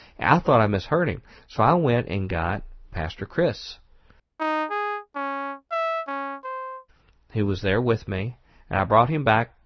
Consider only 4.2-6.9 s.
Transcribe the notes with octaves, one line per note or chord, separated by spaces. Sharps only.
D#4
G#4
C#4
E5
C#4
C5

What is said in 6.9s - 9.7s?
who was there with me, and I brought him back.